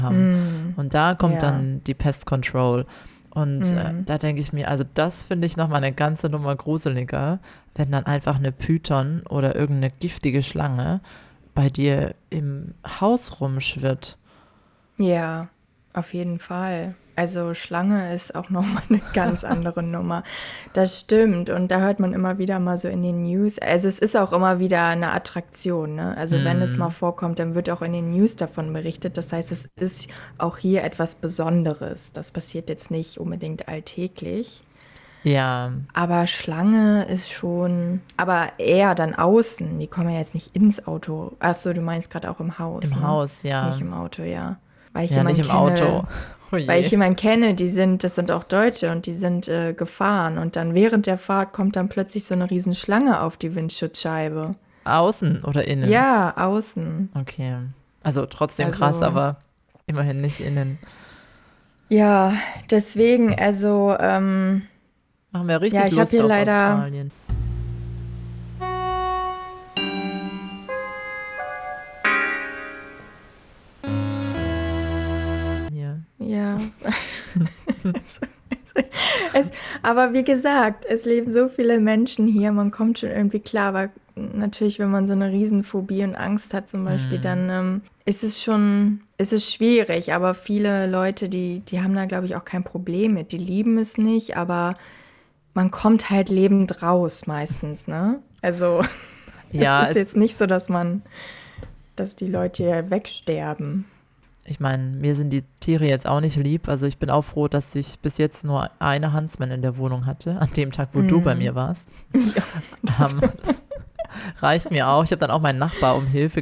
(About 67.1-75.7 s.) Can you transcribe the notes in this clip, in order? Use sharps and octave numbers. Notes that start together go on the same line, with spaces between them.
A#1
F#4
F#3 G3 D4 D#4 G5 F7
G#4 C5
D5 F#5
G#3 C#4 D#4 G4
G#2 C#4
E2 E4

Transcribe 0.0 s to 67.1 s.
haben. Mm, und da kommt ja. dann die Pest Control. Und mm. äh, da denke ich mir, also das finde ich nochmal eine ganze Nummer gruseliger, wenn dann einfach eine Python oder irgendeine giftige Schlange bei dir im Haus rumschwirrt. Ja, auf jeden Fall. Also Schlange ist auch nochmal eine ganz andere Nummer. Das stimmt. Und da hört man immer wieder mal so in den News. Also es ist auch immer wieder eine Attraktion. Ne? Also mm. wenn es mhm. mal vorkommt, dann wird auch in den News davon berichtet. Das heißt, es ist auch hier etwas Besonderes. Das passiert jetzt nicht unbedingt alltäglich. Ja. Aber Schlange ist schon, aber eher dann außen. Die kommen ja jetzt nicht ins Auto. Achso, du meinst gerade auch im Haus. Im ne? Haus, ja. Nicht im Auto, ja. Weil ich ja, nicht im kenne, Auto. Oh weil ich jemanden kenne, die sind, das sind auch Deutsche und die sind äh, gefahren und dann während der Fahrt kommt dann plötzlich so eine Riesenschlange auf die Windschutzscheibe. Außen oder innen? Ja, außen. Okay. Also trotzdem also, krass, aber immerhin nicht innen. Ja, deswegen, also ähm, machen wir richtig ja, ich Lust hier auf leider, Australien